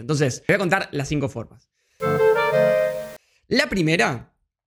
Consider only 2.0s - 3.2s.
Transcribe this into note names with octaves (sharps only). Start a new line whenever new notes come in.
G2 D3 F3 A3 A4 C5
A4 C5
A#4 D5
D3 F3 A3 C5 D#5